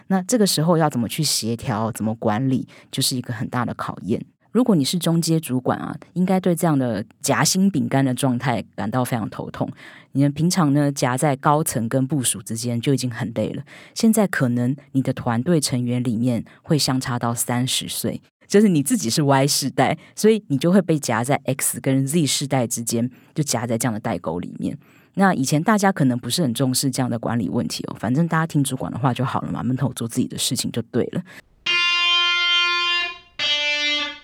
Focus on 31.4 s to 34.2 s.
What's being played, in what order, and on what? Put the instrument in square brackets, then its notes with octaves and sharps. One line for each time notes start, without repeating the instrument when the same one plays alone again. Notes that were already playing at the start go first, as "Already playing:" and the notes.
[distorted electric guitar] F4
D4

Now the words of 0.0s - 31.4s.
那这个时候要怎么去协调、怎么管理，就是一个很大的考验。如果你是中阶主管啊，应该对这样的夹心饼干的状态感到非常头痛。你们平常呢夹在高层跟部署之间就已经很累了，现在可能你的团队成员里面会相差到三十岁，就是你自己是 Y 世代，所以你就会被夹在 X 跟 Z 世代之间，就夹在这样的代沟里面。那以前大家可能不是很重视这样的管理问题哦，反正大家听主管的话就好了嘛，闷头做自己的事情就对了。